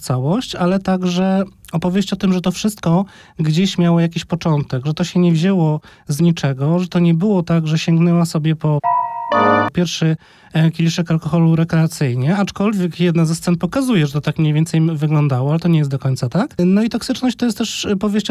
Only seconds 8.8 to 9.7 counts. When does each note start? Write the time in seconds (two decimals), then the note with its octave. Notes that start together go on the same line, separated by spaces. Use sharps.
8.84 F5 A#5 B5
9.32 G#2 A#3 D4 D5 C#6 D#6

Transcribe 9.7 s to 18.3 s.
pierwszy e, kieliszek alkoholu rekreacyjnie, aczkolwiek jedna ze scen pokazuje, że to tak mniej więcej wyglądało, ale to nie jest do końca tak. No i toksyczność to jest też powieść